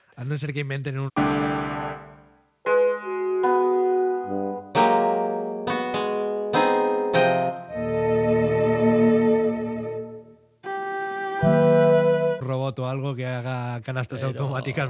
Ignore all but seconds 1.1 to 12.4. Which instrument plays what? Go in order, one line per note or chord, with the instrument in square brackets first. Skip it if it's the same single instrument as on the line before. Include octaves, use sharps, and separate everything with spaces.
[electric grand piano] C2 D3 A3 D4 G5 D6
[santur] G#3 [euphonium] B4
[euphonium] F#4
[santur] B3
[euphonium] G2
[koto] F#3 G#3 A#3 G4
B3 F#4
G#3
B3 C4 D#4 G#4
C3 F3 D#5 G5
[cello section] D#2 A#2 A4 D#5
[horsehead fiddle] G4
[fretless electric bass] D#3 F#3 A#3 [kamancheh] B4 [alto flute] E5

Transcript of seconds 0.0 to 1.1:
A no ser que inventen un